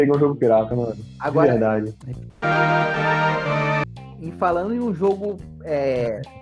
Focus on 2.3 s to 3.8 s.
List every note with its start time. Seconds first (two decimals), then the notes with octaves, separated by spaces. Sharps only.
2.42 D#3 G3 A#3 F4
2.51 G4
2.55 F4
2.68 F4
2.81 G4
2.94 D#3 G3 A#3 A4
3.11 A#4
3.28 C5
3.45 D3 A3 D#4 D5